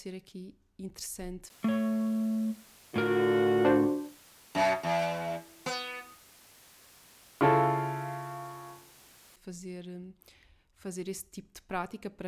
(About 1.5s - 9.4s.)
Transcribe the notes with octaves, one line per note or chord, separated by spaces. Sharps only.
A3 C#5
A2 D3 F4 F#4 A#4
D4 C5
F#2 B2
E2
B3
C#3 E4 F4 A4